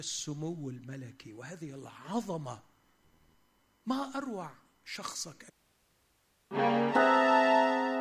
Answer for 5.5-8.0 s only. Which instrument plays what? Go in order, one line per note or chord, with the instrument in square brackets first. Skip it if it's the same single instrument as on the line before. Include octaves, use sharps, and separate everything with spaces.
[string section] C#3 G3 A#3
[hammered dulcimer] C4 G#4 F#5 [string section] E5 A5 A#5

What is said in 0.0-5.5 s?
السمو الملكي وهذه العظمة. ما أروع شخصك